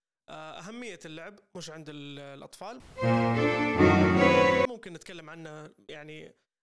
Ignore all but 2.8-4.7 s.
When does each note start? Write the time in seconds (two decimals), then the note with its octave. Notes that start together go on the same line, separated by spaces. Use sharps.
2.98 A#2 C5
3.34 D4 A4
3.75 F#2 A2 D#3 F#3 F#4
4.15 C4 B4 C#5